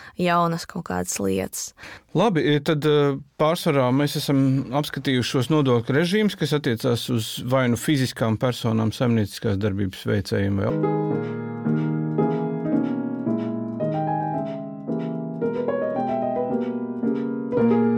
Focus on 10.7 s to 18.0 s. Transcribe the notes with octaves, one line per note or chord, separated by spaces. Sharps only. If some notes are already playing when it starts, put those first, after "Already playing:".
Already playing: D#3 G#3 B4
G#4
A#2 A#3
D#3 G3 A#3
C#3 E3 A#3 G#4
D#4
B2 A#3 C#4
A#2 G#3 E4
D#3 G#3 D#5
G5
G#5
G5
C#3 G#3 E5
C#3 E3 G3 A#3
B2 G#3 A#4
B4
C#5
D#5
B2 G#3 G5
E5
D#5
B4
B2 G3 A#3
C#3 G3 A#3
B4
A#2 A#3 A#4
G#4